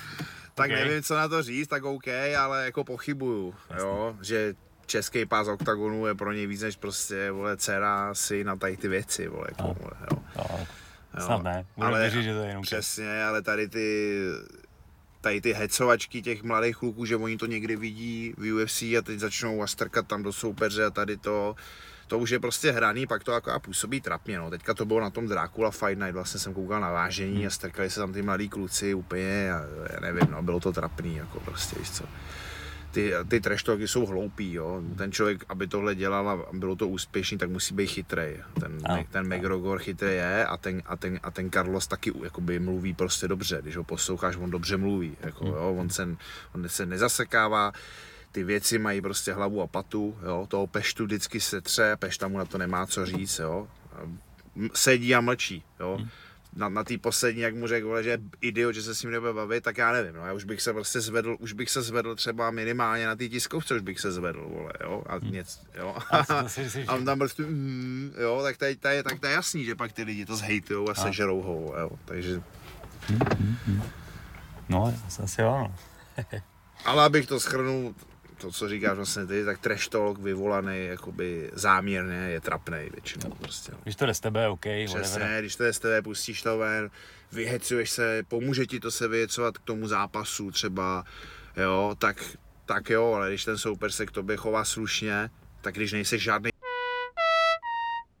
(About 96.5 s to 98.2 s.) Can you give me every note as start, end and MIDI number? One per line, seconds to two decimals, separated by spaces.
96.65 97.06 71
97.18 97.53 76
97.64 97.98 82